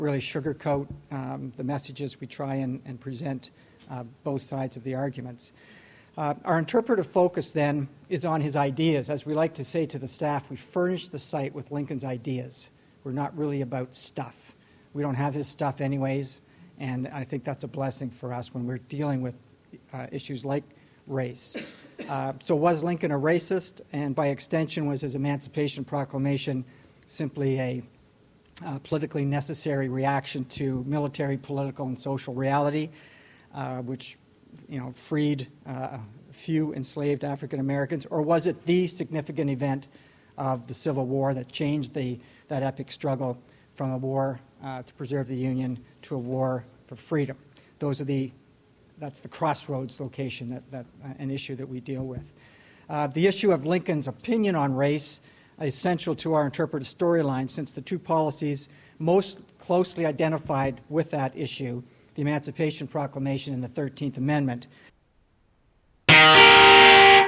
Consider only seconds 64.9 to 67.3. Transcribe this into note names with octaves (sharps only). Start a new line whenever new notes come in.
D#3
G4 A#4